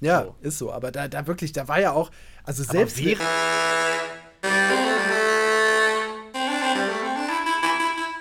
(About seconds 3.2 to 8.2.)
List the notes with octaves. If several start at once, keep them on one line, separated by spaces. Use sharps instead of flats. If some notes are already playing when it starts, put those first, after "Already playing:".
Already playing: E3
G3
C4
A3
G3
A3
C4
D4
C4
G3
A3
C4
D4
E4
E4
E4
E4
E4